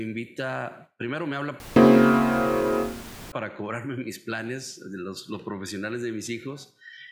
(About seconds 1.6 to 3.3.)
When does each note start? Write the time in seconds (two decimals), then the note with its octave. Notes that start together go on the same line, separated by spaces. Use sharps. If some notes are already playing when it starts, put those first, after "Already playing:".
1.76 C#3 A#3 C4 E4 F#4